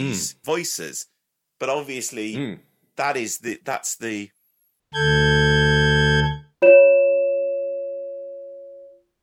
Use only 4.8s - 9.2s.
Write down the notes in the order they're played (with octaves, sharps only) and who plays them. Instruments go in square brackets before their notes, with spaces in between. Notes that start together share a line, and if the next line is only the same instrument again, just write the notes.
[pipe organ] D2 A4 G6 G#6
[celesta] F4 C#5 E7